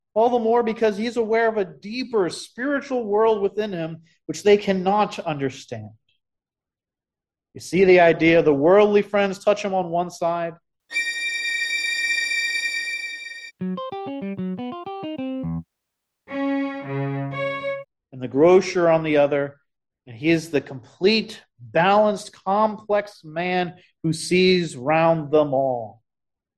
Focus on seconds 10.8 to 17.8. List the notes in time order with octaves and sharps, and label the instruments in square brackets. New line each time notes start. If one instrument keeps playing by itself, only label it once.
[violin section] A#6 D7
[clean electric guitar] F#3
C5
G4
C#4
G3
F#3
B3
F4
G4
D#4
C4
E2
[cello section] C#4
C#3
C#5